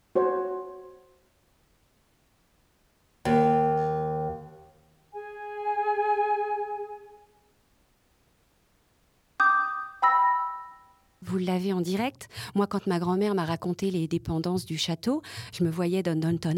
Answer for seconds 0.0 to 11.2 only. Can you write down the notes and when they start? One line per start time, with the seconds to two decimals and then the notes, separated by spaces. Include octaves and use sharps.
0.16 F#4 C5 C#5
3.25 D#2
5.13 G#4 G#5
9.40 G5 D6 D#6 G6
10.02 G5 B5 E6 A#6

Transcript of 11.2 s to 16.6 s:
Vous l'avez en direct. Moi, quand ma grand-mère m'a raconté les dépendances du château, je me voyais dans Downton